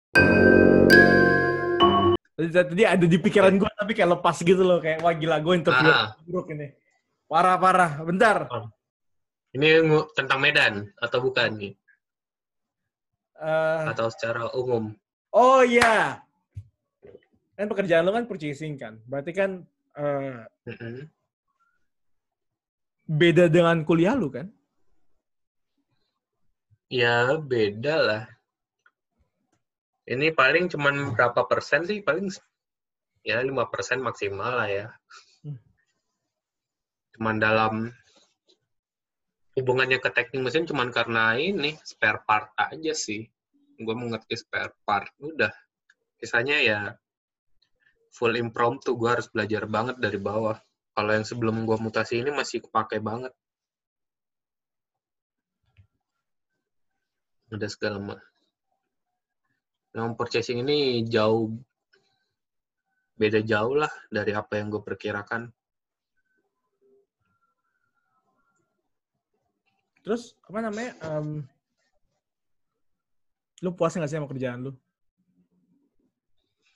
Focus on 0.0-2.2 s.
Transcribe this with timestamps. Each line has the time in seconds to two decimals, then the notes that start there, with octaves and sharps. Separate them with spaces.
0.15 F#1 F2 G6 D#7
0.90 F4 G6 G#6
1.80 G2 F4 C#6 F#7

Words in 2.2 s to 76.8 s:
tadi, ada di pikiran gue tapi kayak lepas gitu loh kayak wah gila gue interview Ah. buruk ini. Parah parah. Bentar. ini ngu- tentang Medan atau bukan nih Eh, atau secara umum oh iya. Kan pekerjaan lo kan purchasing kan. Berarti kan eh, Mm-mm. beda dengan kuliah lu kan? Ya beda lah. Ini paling cuman berapa persen sih? Paling ya lima persen maksimal lah ya. Hmm. Cuman dalam hubungannya ke teknik mesin cuman karena ini spare part aja sih. Gue mengerti spare part. Udah. Kisahnya ya full impromptu. Gue harus belajar banget dari bawah. Kalau yang sebelum gue mutasi ini masih kepake banget. Ada segala macam. Yang purchasing ini jauh beda jauh lah dari apa yang gue perkirakan. Terus apa namanya? em, lu puas nggak sih sama kerjaan lu?